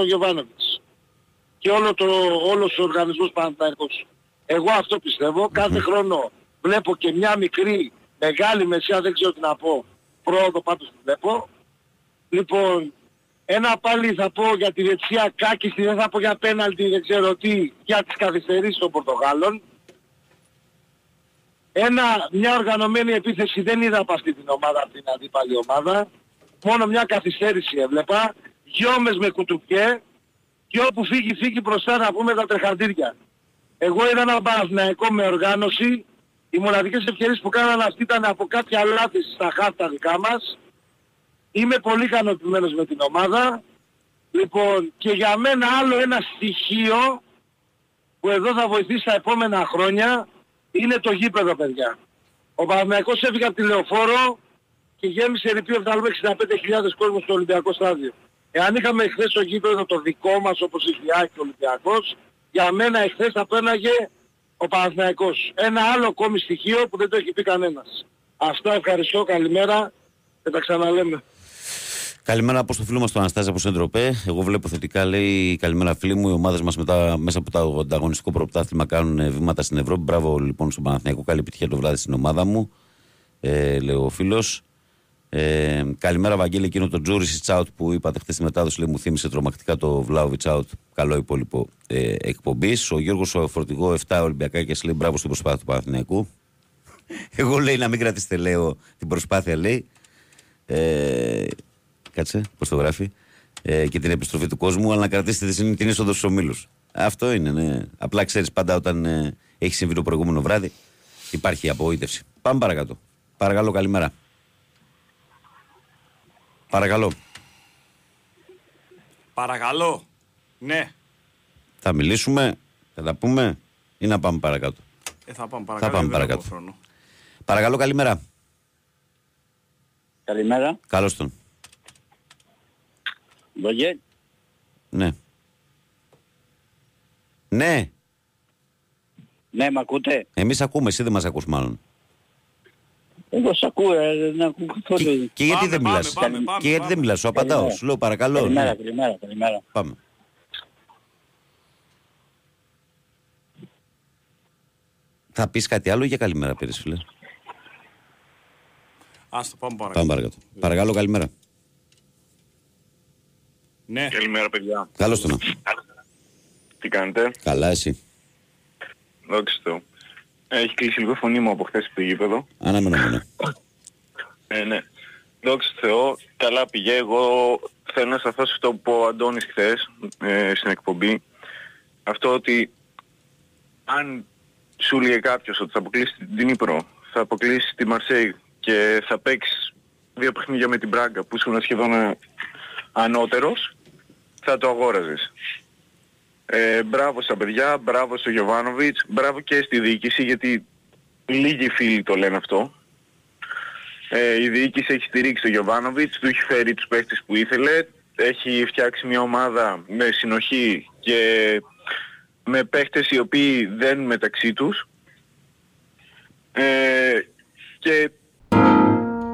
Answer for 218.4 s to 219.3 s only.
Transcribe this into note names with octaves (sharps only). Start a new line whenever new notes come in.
G#2 F3 A#3 C4